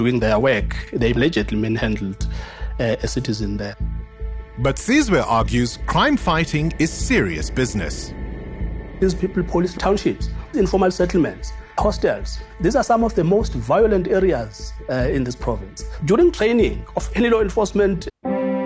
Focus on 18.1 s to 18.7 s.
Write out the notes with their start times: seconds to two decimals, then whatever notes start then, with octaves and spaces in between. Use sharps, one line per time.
18.24 G3 C4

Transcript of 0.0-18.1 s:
doing their work, they allegedly manhandled uh, a citizen there. But Sizwe argues crime fighting is serious business. These people police townships, informal settlements, hostels. These are some of the most violent areas uh, in this province. During training of any law enforcement